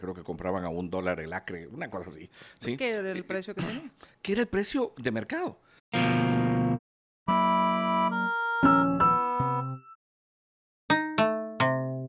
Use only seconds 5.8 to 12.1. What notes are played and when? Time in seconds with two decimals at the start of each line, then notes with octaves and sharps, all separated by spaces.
5.94 D2 B2 F3 A#3
7.28 F#3 A#3 E4 B5 D6
8.11 A#4
8.63 D#1 F3 C#4 E6
9.00 B3 E6
9.39 C3
10.90 D#4
11.18 A3
11.60 C3